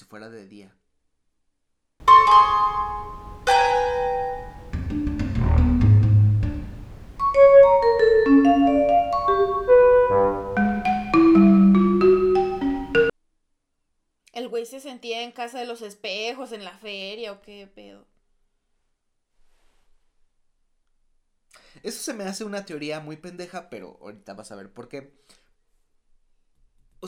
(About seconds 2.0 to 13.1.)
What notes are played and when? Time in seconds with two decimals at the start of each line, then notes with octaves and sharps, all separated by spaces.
2.08 A4 C6 C#6
2.27 G#4 C6
3.47 B4 G5 G#5 A#5
4.73 F2
4.90 D4
5.07 D4
5.19 F2
5.35 D#1
5.58 B3
5.81 G#2
6.03 G#2
6.43 D4
7.20 C#6
7.34 C#5
7.63 A#5
7.83 A#4
7.99 A4
8.26 C#4
8.45 F5
8.67 D5
8.89 F5
9.13 C#6
9.28 G4
9.68 B4
10.09 G2
10.57 G#3
10.85 F#5
11.14 E4
11.35 G3
11.75 F4
12.01 F#4
12.35 G5
12.61 C#4
12.95 A#4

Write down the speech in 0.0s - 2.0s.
fuera de día.